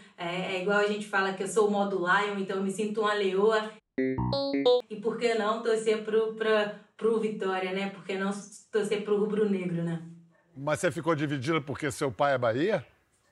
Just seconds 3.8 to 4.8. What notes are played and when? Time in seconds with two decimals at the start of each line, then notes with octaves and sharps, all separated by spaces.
3.98 C3
4.18 B1
4.33 C#4
4.53 C#3
4.66 B3